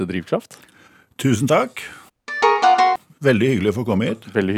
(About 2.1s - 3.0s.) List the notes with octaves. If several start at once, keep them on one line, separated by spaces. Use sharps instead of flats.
D5
G#4 A#4 C#6
F4 F#5 D6
F#4 C6